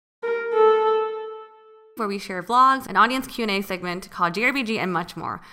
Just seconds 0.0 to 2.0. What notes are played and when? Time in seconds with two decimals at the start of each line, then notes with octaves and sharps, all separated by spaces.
0.23 A#4
0.53 A4